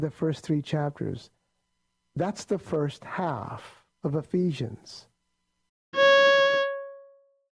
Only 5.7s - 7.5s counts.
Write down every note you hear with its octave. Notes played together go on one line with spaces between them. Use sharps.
C#5